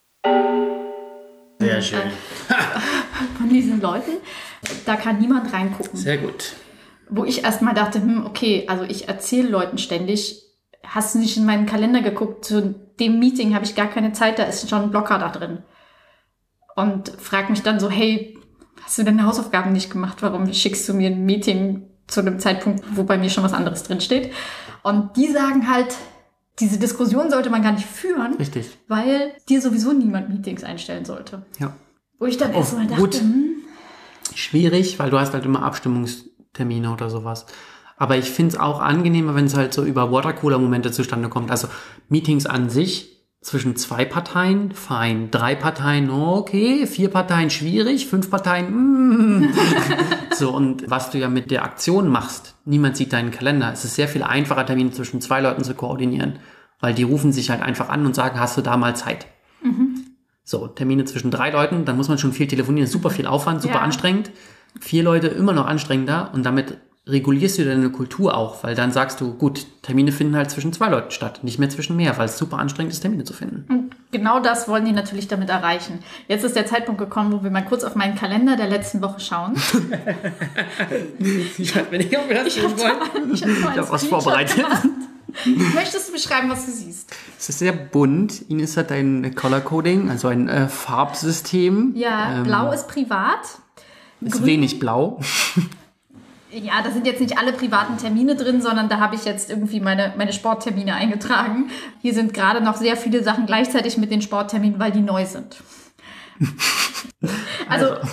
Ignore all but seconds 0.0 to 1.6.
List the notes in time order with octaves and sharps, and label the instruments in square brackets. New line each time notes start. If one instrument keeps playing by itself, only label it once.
[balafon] B3 G4 G#4 D5 G5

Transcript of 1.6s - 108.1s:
sehr schön. Äh, von diesen Leuten, da kann niemand reingucken. Sehr gut. wo ich erstmal dachte, hm, okay, also ich erzähle Leuten ständig, hast du nicht in meinen Kalender geguckt, zu dem Meeting habe ich gar keine Zeit, da ist schon ein Blocker da drin. Und frag mich dann so, hey, hast du deine Hausaufgaben nicht gemacht? Warum schickst du mir ein Meeting zu einem Zeitpunkt, wo bei mir schon was anderes drinsteht? Und die sagen halt, diese Diskussion sollte man gar nicht führen, Richtig. weil dir sowieso niemand Meetings einstellen sollte. Ja. Wo ich dann Oh, erstmal dachte, gut. hm, Schwierig, weil du hast halt immer Abstimmungstermine oder sowas. Aber ich find's auch angenehmer, wenn es halt so über Watercooler-Momente zustande kommt. Also Meetings an sich zwischen zwei Parteien, fein. Drei Parteien, okay. Vier Parteien, schwierig. Fünf Parteien, mm. So, und was du ja mit der Aktion machst, niemand sieht deinen Kalender. Es ist sehr viel einfacher, Termine zwischen zwei Leuten zu koordinieren. Weil die rufen sich halt einfach an und sagen, hast du da mal Zeit? So, Termine zwischen drei Leuten, dann muss man schon viel telefonieren, super viel Aufwand, super Ja. anstrengend. Vier Leute immer noch anstrengender und damit regulierst du deine Kultur auch, weil dann sagst du, gut, Termine finden halt zwischen zwei Leuten statt, nicht mehr zwischen mehr, weil es super anstrengend ist, Termine zu finden. Und genau das wollen die natürlich damit erreichen. Jetzt ist der Zeitpunkt gekommen, wo wir mal kurz auf meinen Kalender der letzten Woche schauen. Ich weiß nicht, ob wir das Ich habe hab hab was vorbereitet. Möchtest du beschreiben, was du siehst? Es ist sehr bunt. Ines hat ein Color Coding, also ein äh, Farbsystem. Ja, Ähm, blau ist privat. Ist wenig blau. Ja, da sind jetzt nicht alle privaten Termine drin, sondern da habe ich jetzt irgendwie meine, meine Sporttermine eingetragen. Hier sind gerade noch sehr viele Sachen gleichzeitig mit den Sportterminen, weil die neu sind. Also,